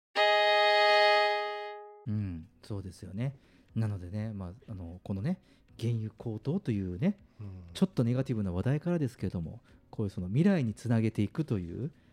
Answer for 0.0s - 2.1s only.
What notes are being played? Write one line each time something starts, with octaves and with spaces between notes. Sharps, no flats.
G#4 D#5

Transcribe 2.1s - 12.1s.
うん、そうですよね。なのでね、まあ、あのこのね原油高騰というね、ちょっとネガティブな話題からですけれどもこういうその未来につなげていくという、